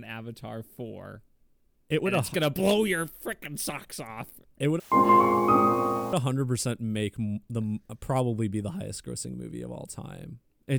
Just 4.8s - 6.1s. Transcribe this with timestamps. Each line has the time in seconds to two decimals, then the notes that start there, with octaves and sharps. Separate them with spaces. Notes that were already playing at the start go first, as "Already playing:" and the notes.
4.92 A#2 G#3 C4 F4 C6
5.09 C6
5.20 C#6
5.48 A#2 G#3 C4 F4 D#6